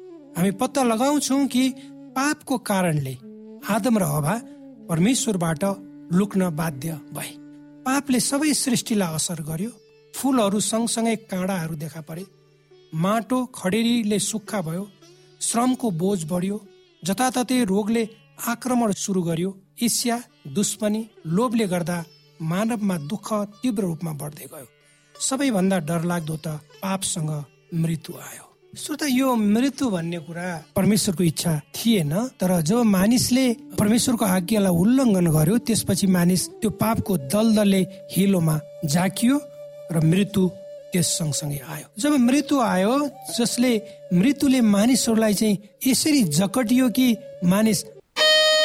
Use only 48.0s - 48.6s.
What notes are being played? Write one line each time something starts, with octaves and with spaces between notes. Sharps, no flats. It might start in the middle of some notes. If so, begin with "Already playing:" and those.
D#5